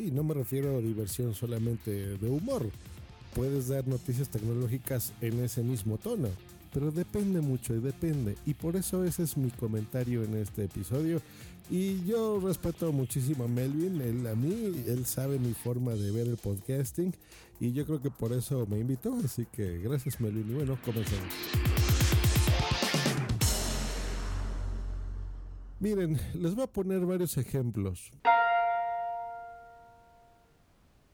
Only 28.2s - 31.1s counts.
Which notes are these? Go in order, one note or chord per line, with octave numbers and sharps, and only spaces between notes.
A#4 F5